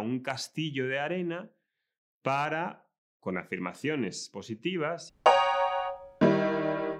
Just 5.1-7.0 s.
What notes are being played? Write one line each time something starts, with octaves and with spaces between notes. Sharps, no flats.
C#5 F#5 G5 A#5 D#6
D#3 G3 E4